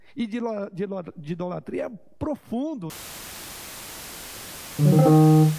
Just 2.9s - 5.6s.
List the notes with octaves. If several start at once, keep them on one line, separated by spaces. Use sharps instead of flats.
D3
F#3
D#3
C4
D#3